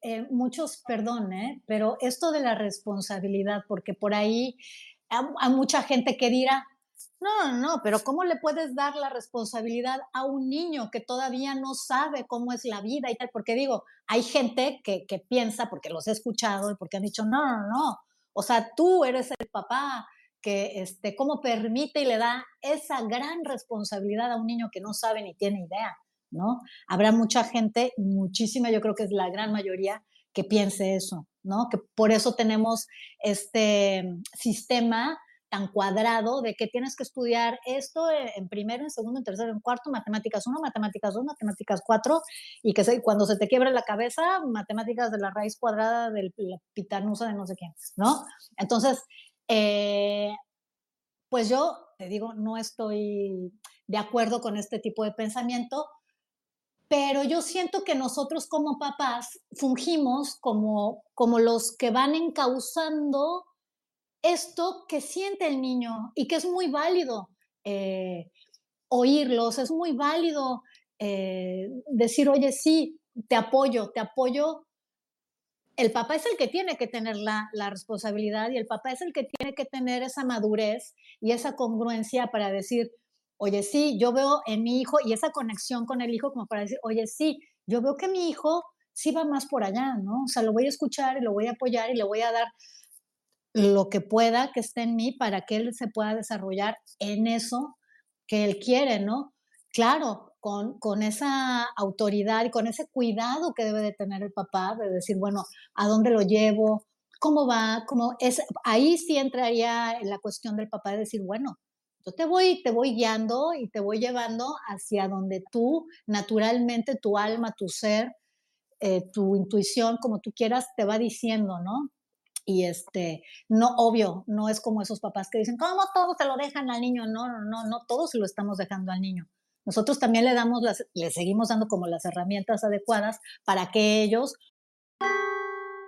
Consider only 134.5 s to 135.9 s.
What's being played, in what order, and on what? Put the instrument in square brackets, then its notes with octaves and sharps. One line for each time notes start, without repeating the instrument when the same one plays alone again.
[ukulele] G4 G#4 [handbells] C#6 G6 B6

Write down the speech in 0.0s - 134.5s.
eh, muchos, perdón, ¿eh? pero esto de la responsabilidad, porque por ahí hay mucha gente que dirá, no, no, pero ¿cómo le puedes dar la responsabilidad a un niño que todavía no sabe cómo es la vida y tal? Porque digo, hay gente que, piensa, porque los he escuchado y porque han dicho, no, no, no, O sea, tú eres el papá que, este, cómo permite y le da esa gran responsabilidad a un niño que no sabe ni tiene idea, ¿no? Habrá mucha gente, muchísima, yo creo que es la gran mayoría, que piense eso, ¿no? Que por eso tenemos este sistema tan cuadrado de que tienes que estudiar esto en primero, en segundo, en tercero, en cuarto, matemáticas 1, matemáticas 2, matemáticas 4, y que cuando se te quiebre la cabeza, matemáticas de la raíz cuadrada de la pitanusa de no sé quién, ¿no? Entonces, eh, pues yo te digo, no estoy de acuerdo con este tipo de pensamiento, pero yo siento que nosotros como papás fungimos como, como los que van encauzando esto que siente el niño y que es muy válido eh, oírlos, es muy válido eh, decir, oye, sí, te apoyo, te apoyo. El papá es el que tiene que tener la, la, responsabilidad y el papá es el que tiene que tener esa madurez y esa congruencia para decir, oye, sí, yo veo en mi hijo y esa conexión con el hijo como para decir, oye, sí, yo veo que mi hijo sí va más por allá, ¿no? O sea, lo voy a escuchar y lo voy a apoyar y le voy a dar lo que pueda que esté en mí para que él se pueda desarrollar en eso que él quiere, ¿no? Claro, con, con, esa autoridad y con ese cuidado que debe de tener el papá, de decir, bueno, ¿a dónde lo llevo? ¿Cómo va? ¿Cómo es? Ahí sí entraría en la cuestión del papá de decir, bueno, yo te voy, te voy guiando y te voy llevando hacia donde tú, naturalmente, tu alma, tu ser, eh, tu intuición, como tú quieras, te va diciendo, ¿no? Y este, no, obvio, no es como esos papás que dicen, ¿cómo todos se lo dejan al niño? No, no, no, no todos se lo estamos dejando al niño. Nosotros también le damos las, le seguimos dando como las herramientas adecuadas para que ellos